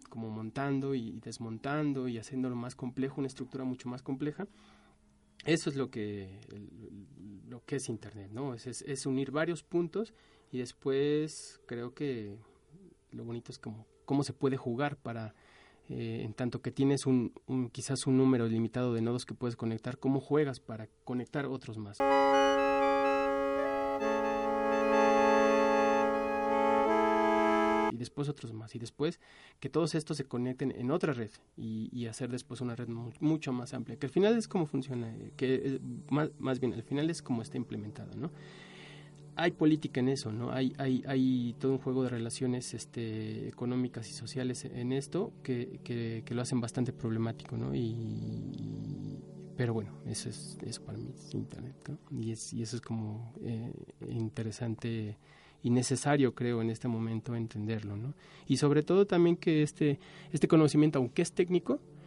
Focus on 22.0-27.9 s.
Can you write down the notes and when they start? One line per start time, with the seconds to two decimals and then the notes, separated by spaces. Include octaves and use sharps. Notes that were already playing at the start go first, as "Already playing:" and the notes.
Already playing: C#4 G#4
22.10 B5
22.33 F#6
22.57 E6
22.81 D6
23.04 E6
23.58 D5
23.64 E5
23.99 A3 C#4 G#4 A5
24.23 A5
24.71 A5
24.81 G#5
24.91 A5
26.14 G#5
26.49 A4
26.85 A3 E4 G#4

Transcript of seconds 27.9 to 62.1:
y después otros más y después que todos estos se conecten en otra red y, hacer después una red mucho más amplia, que al final es como funciona, eh, que más, más, bien al final es como está implementado, ¿no? Hay política en eso, ¿no? Hay, hay, hay todo un juego de relaciones este, económicas y sociales en esto que, que, lo hacen bastante problemático, ¿no? y pero bueno, eso es eso para mí es Internet, y, es, y eso es como eh, interesante y necesario, creo, en este momento entenderlo, ¿no? Y sobre todo también que este, este conocimiento, aunque es técnico,